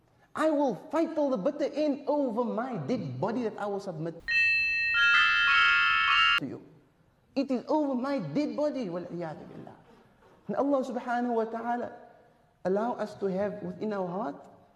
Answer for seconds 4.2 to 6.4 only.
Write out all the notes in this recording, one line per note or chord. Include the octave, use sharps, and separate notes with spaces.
A#6 E7
F6 G#6 E7
D#6 E6 F#6 A6 B6 C7
C#6 E6 C#7 F7 G7
C#6 D6 E6 A#6 F7